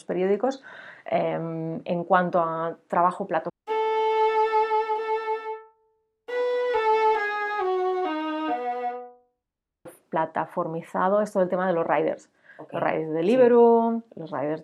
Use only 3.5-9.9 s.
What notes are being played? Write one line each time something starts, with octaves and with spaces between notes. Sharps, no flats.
A4
A4
B4
A4
G#4
F#4
D#4
B3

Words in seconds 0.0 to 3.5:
periódicos em, en cuanto a trabajo